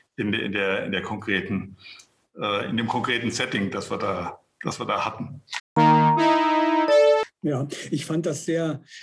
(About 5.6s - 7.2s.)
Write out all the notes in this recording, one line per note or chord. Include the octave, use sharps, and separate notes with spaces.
D#3 A#3 A#5
D#4 E4
A4 D5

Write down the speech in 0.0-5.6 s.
in, in, der, in der konkreten, äh, in dem konkreten Setting, das wir da, das wir da hatten.